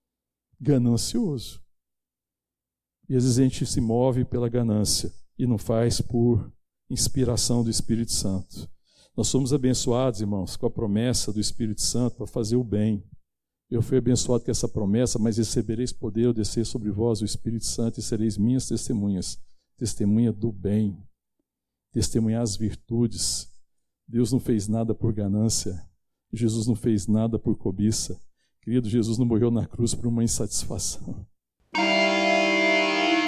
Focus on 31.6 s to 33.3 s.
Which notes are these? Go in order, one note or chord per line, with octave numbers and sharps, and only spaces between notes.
G3 D#4 E4 F5